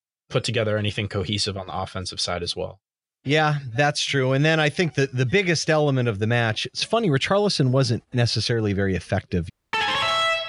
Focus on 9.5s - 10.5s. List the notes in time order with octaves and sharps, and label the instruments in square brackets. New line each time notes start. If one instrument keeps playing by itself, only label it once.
[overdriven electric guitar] A4
G#5
C5
C#5
E5